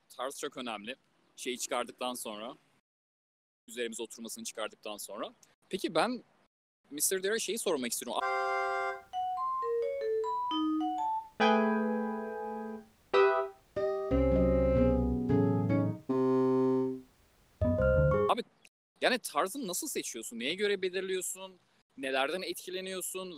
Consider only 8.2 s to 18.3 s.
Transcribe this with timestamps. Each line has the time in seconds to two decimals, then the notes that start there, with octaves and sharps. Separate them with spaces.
8.21 G4 C5 F5
9.13 F#5
9.37 C6
9.62 A#4
9.82 C#5
10.01 A4
10.24 B5
10.51 D#4
10.81 F#5
10.98 A5
11.40 A3 G#4 B4 G5 G#5
13.14 G4 B4 E5 D#6
13.77 G4 D#5
14.11 C2 C4 C#4
14.32 F#3 C#4 D#5
14.75 B2 B3 G#4
15.29 A2 C#3 E3 F#3 C#4 G#4 A4
15.70 C#4 D#4
16.09 C3
17.62 F#2 B3 D#5
17.78 C2 C5 F6
17.94 F1 D2 D3
18.11 G2 G#4 C#6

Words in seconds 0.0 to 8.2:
Tarz çok önemli. Şeyi çıkardıktan sonra. Üzerimize oturmasını çıkardıktan sonra. Peki ben Mr. Deer'e şeyi sormak istiyorum.